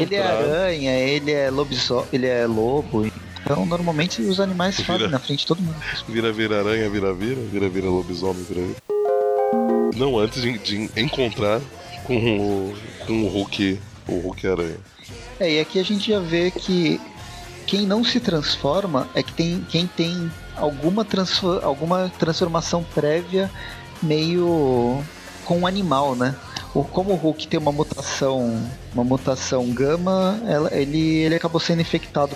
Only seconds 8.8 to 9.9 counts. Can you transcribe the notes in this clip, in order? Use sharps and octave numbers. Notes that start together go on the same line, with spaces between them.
G#4
C5 F5
G#4
C5 G5
A#3
F4 G#4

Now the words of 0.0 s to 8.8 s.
Ele é aranha, ele é lobisomem, ele é lobo. Então, normalmente os animais vira, fazem na frente de todo mundo. Vira, vira aranha, vira, vira, vira, vira lobisomem, vira, vira.